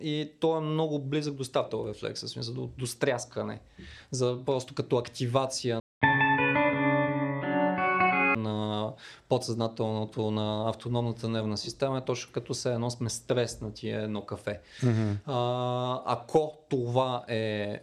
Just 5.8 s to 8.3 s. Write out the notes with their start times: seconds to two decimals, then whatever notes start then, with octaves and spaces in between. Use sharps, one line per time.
6.03 C#3 A5
6.21 A5
6.38 C#3 B4
6.55 D4
6.73 C#3 D4
7.08 C#3
7.43 F#3 D4
7.78 F#3 F#4
8.00 F#4
8.12 C#4 G#4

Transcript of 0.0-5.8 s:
и той е много близък до стартъл рефлекса, смисъл до, до стряскане, за просто като активация